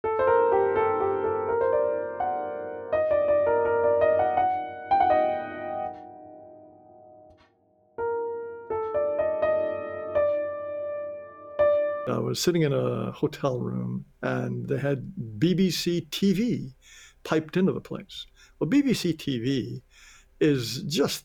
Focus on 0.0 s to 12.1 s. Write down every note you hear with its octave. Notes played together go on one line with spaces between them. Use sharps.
A4
C5
A#4
G4
A4
G4
A4
A#4
C5
D5
F#5
D#5
D5
D5
A#4
A#4
D5
D#5
F#5
F#5
G5
F#5
D#5
A#4
A4
D5
D#5
D#5
D5
D5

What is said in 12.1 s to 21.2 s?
I was sitting in a hotel room, and they had BBC TV piped into the place. Well, BBC TV is just